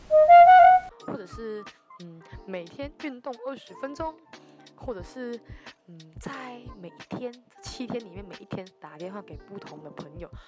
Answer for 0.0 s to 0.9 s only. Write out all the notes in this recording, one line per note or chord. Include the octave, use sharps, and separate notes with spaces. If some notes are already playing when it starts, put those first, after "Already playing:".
D#5
F5
F#5
F5
F#5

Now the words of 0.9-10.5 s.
或者是嗯，每天运动二十分钟。或者是，嗯，在每一天这七天里面，每一天打电话给不同的朋友，